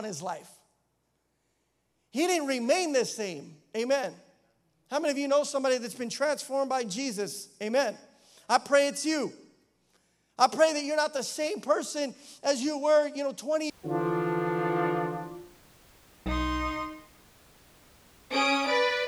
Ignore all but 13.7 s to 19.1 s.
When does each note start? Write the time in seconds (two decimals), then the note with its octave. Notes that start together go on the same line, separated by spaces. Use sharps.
13.85 D3 E3 F3 D4 F4
16.26 B1 D#4 C6
18.31 C#4 D#6 D7
18.67 B4 D5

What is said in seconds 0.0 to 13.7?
his life. He didn't remain the same. Amen. How many of you know somebody that's been transformed by Jesus? Amen. I pray it's you. I pray that you're not the same person as you were, you know, 20